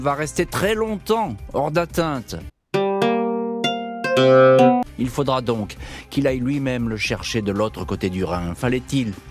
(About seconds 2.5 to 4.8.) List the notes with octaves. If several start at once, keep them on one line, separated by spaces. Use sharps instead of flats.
G3
A#3
F5
C5
C3
B3